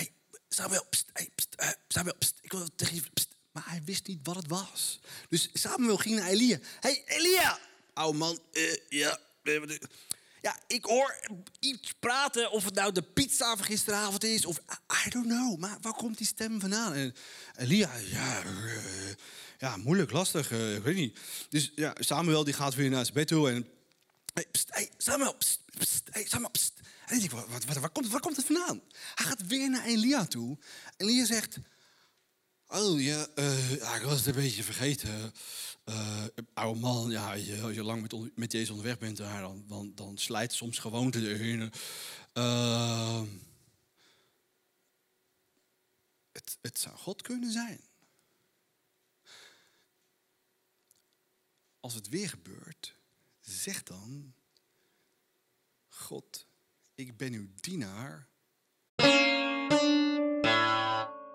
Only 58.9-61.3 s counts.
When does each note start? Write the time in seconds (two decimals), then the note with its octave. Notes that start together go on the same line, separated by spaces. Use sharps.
58.99 A#3 C#4
59.70 D4
60.44 A2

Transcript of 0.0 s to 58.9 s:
Samuel, hey, Samuel, pst, ik wil tegen je. Maar hij wist niet wat het was. Dus Samuel ging naar Elia. Hey, Elia! Oude man, uh, ja. Ja, ik hoor iets praten of het nou de pizza van gisteravond is of I don't know. Maar waar komt die stem vandaan? En Elia, ja, uh, ja moeilijk, lastig, uh, ik weet niet. Dus ja, Samuel die gaat weer naar zijn bed toe en hey, Samuel, pst, pst, hey Samuel, pst. En ik wat, wat, waar, komt, waar komt het vandaan? Hij gaat weer naar Elia toe. En Elia zegt, Oh ja, uh, ja, ik was het een beetje vergeten. Uh, oude man, ja, als je lang met, met Jezus onderweg bent, dan, dan, dan slijt soms gewoonte erin. Uh, het, het zou God kunnen zijn. Als het weer gebeurt, zeg dan: God, ik ben uw dienaar,